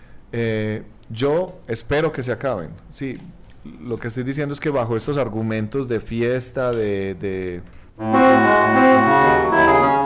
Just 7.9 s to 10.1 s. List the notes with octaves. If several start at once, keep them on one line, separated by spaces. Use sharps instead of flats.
A2
C4 F#4
A2
G#3
A2
C4
A2
C#3
D#2
F#3
D#2 E4
C#3 G#4
C#4